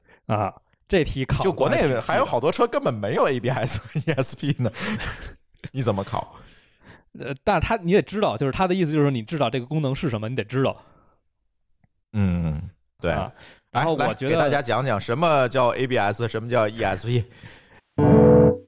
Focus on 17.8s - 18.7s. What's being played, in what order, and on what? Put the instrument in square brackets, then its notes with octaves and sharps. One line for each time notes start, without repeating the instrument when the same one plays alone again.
[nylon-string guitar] D3
B2
E2
A3